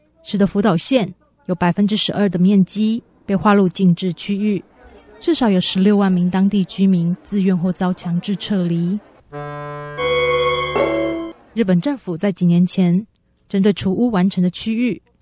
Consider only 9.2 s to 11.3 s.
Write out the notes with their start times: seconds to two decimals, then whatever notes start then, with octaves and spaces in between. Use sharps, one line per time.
9.32 D3
9.98 D2 B4 C6 C#6
10.76 E4 A4 A#4 C#5